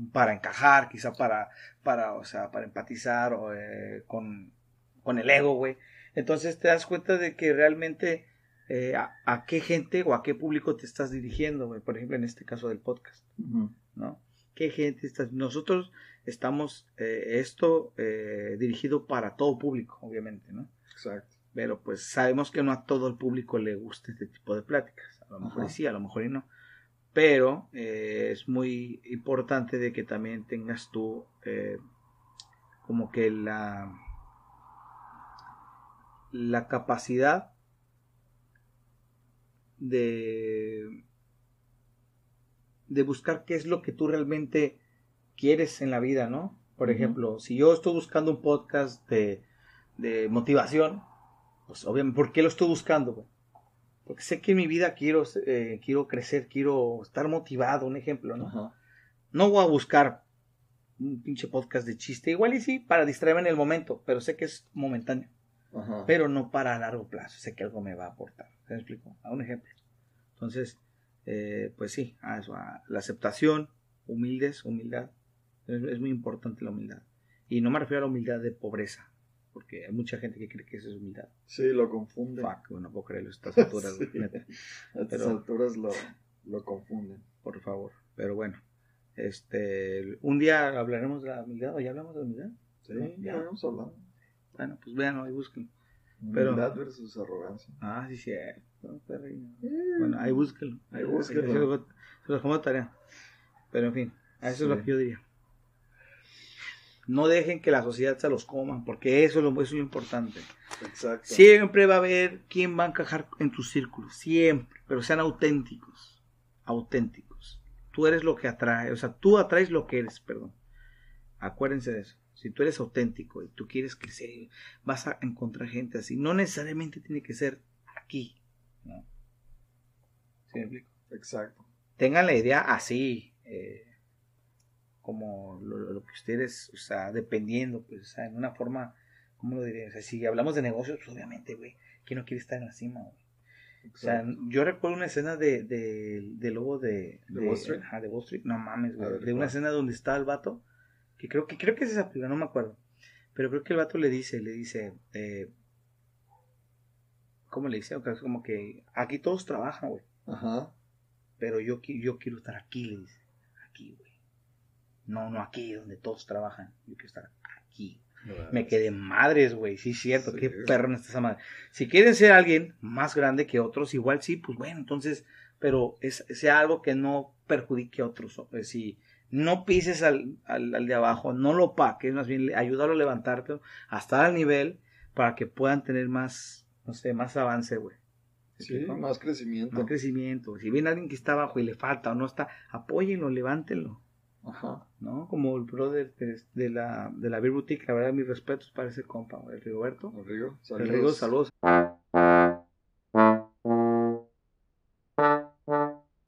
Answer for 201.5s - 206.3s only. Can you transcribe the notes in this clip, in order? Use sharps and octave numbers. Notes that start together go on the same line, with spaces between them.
F2
F2
A2
A#2
D3
D3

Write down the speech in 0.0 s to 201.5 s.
para encajar, quizá para, para, o sea, para empatizar o, eh, con, con el ego, güey. Entonces te das cuenta de que realmente eh, a, a qué gente o a qué público te estás dirigiendo, güey. Por ejemplo, en este caso del podcast. ¿no? ¿Qué gente está? Nosotros estamos eh, esto eh, dirigido para todo público, obviamente, ¿no? Exacto. Pero pues sabemos que no a todo el público le gusta este tipo de pláticas. A lo mejor Ajá. sí, a lo mejor y no. Pero eh, es muy importante de que también tengas tú como que la la capacidad de de buscar qué es lo que tú realmente quieres en la vida, ¿no? Por ejemplo, si yo estoy buscando un podcast de, de motivación, pues obviamente, ¿por qué lo estoy buscando? güey? Porque sé que en mi vida quiero, eh, quiero crecer, quiero estar motivado, un ejemplo, ¿no? No voy a buscar un pinche podcast de chiste, igual y sí, para distraerme en el momento, pero sé que es momentáneo, pero no para largo plazo, sé que algo me va a aportar. ¿Se me explico? A un ejemplo. Entonces, eh, pues sí, a eso, a la aceptación, humildes, humildad, es, muy importante la humildad. Y no me refiero a la humildad de pobreza, porque hay mucha gente que cree que eso es humildad. Sí, lo confunden. Fuck, güey, no puedo creerlo a estas alturas, güey, Sí. neta, A estas Pero- alturas lo, lo confunden. por favor. Pero bueno, este, un día hablaremos de la humildad, o ya hablamos de la humildad. Sí, No, ya habíamos hablado. Bueno, pues vean, ahí busquen. Pero- Humildad versus arrogancia. Ah, sí, sí. perrillo. Bueno, ahí búsquenlo. Ahí búsquenlo. Se lo- se los de tarea. Pero en fin, eso Sí. es lo que yo diría. No dejen que la sociedad se los coma, porque eso es lo, eso es lo importante. Exacto. Siempre va a haber quien va a encajar en tus círculos, siempre, pero sean auténticos, auténticos. Tú eres lo que atrae, o sea, tú atraes lo que eres, perdón. Acuérdense de eso. Si tú eres auténtico y tú quieres crecer, vas a encontrar gente así. No necesariamente tiene que ser aquí. ¿no? ¿Sí me explico? Exacto. tengan la idea así, eh, como lo, lo que ustedes, o sea, dependiendo, pues, o sea, en una forma, ¿cómo lo diré? O sea, si hablamos de negocios, pues obviamente, güey, ¿quién no quiere estar en la cima, güey? O sea, yo recuerdo una escena de, de, de lobo de, ¿De Wall Street? ajá, de Wall Street, no mames, güey, ver, de una escena donde está el vato, que creo que, creo que es esa película, no me acuerdo, pero creo que el vato le dice, le dice, eh, ¿cómo le dice? O sea, como que aquí todos trabajan, güey. Ajá. Pero yo, yo quiero estar aquí, le dice. Aquí, güey. No, no aquí, donde todos trabajan. Yo quiero estar aquí. Me quedé madres, güey. Sí, es cierto. Sí. Qué perro no está esa madre. Si quieren ser alguien más grande que otros, igual sí, pues bueno, entonces, pero es, sea algo que no perjudique a otros. eh, Si no pises al, al, al de abajo, no lo paques, más bien ayúdalo a levantarte hasta el nivel para que puedan tener más, no sé, más avance, güey. Sí, más crecimiento. Más crecimiento. Si viene alguien que está abajo y le falta o no está, apóyenlo, levántenlo. Ajá. ¿No? Como el brother de, de la, de la Beer Boutique, la verdad, mis respetos para ese compa, el Rigoberto. El Rigo. El Rigo, saludos